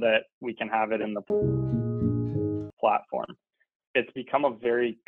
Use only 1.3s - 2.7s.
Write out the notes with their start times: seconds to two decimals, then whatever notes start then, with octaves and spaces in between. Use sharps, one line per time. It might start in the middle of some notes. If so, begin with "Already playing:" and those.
Already playing: G#3
1.41 C2
1.72 A#2
2.01 A#1
2.32 G#2 D#3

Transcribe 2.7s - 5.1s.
platform it's become a very